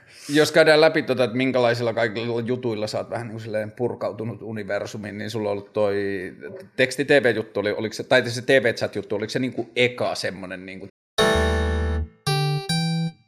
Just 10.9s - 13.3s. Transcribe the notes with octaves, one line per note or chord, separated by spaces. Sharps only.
E3 G3 A3
D#2
D3 G4
E3 G5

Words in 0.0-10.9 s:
Jos käydään läpi tuota, että minkälaisilla kaikilla jutuilla sä oot vähän niin kuin purkautunut universumiin, niin sulla on ollut toi teksti-tv-juttu, oli, oliko se, tai se TV-chat-juttu, oliko se niin kuin eka semmoinen niin kuin